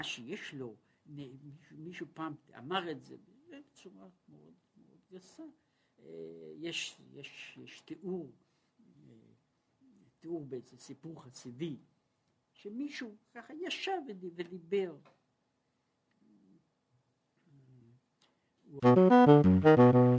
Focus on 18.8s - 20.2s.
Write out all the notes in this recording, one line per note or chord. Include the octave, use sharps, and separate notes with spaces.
B2
F#3
B3
D3
F#2
D#3
B2
B2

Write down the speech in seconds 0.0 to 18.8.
שיש לו, מישהו, פעם אמר את זה בצורה מאוד מאוד גסה, אה, יש, יש, יש תיאור, אה, תיאור באיזה סיפור חסידי, שמישהו ככה ישב ודיבר. הוא